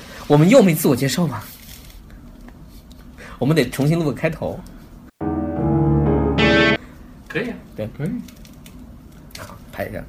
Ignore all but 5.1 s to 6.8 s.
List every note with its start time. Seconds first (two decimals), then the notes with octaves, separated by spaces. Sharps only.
5.21 E2 G#2
5.56 D2 E3 A#3
6.06 A1 G#4
6.39 C3 A3 E4 G#4 D5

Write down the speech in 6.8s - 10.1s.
可以啊。对，可以。好拍一下。